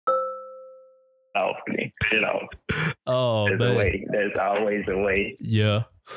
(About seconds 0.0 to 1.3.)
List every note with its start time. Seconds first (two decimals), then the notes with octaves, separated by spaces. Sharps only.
0.07 C5 E6